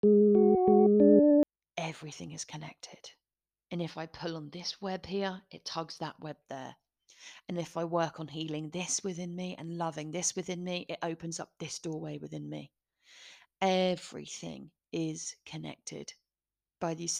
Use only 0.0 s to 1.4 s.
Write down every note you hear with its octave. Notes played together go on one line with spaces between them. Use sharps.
G#3
F#4
G#3
D4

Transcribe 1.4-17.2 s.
everything is connected. And if I pull on this web here, it tugs that web there. And if I work on healing this within me and loving this within me, it opens up this doorway within me. Everything is connected by these